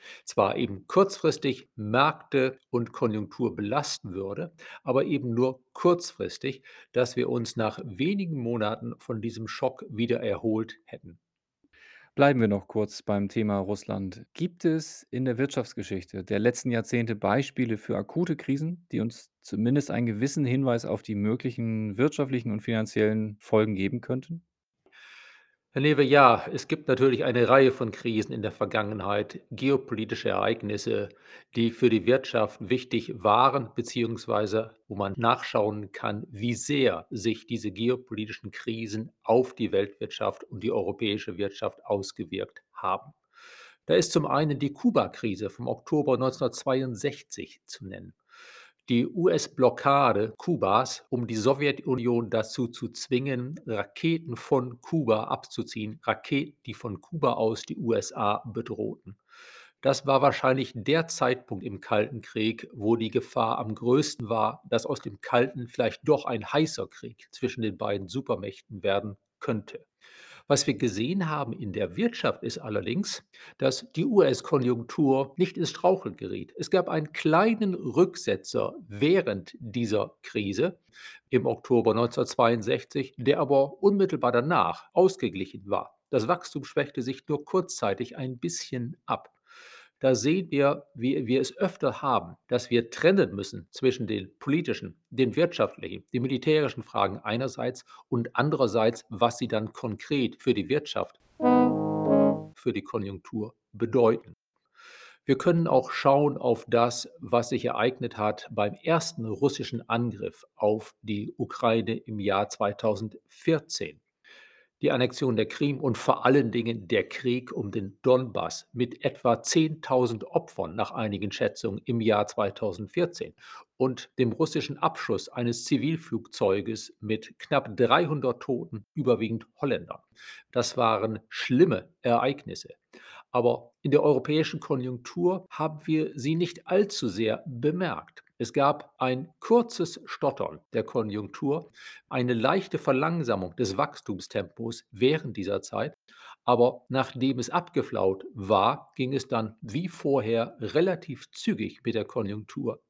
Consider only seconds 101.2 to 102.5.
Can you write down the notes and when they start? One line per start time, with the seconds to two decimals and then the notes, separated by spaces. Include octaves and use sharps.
101.41 G#2 D#3 B3 D#4
102.05 G#3 C#4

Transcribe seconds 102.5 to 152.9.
für die Konjunktur bedeuten. Wir können auch schauen auf das, was sich ereignet hat beim ersten russischen Angriff auf die Ukraine im Jahr 2014 die Annexion der Krim und vor allen Dingen der Krieg um den Donbass mit etwa 10.000 Opfern nach einigen Schätzungen im Jahr 2014 und dem russischen Abschuss eines Zivilflugzeuges mit knapp 300 Toten, überwiegend Holländern. Das waren schlimme Ereignisse. Aber in der europäischen Konjunktur haben wir sie nicht allzu sehr bemerkt. Es gab ein kurzes Stottern der Konjunktur, eine leichte Verlangsamung des Wachstumstempos während dieser Zeit, aber nachdem es abgeflaut war, ging es dann wie vorher relativ zügig mit der Konjunktur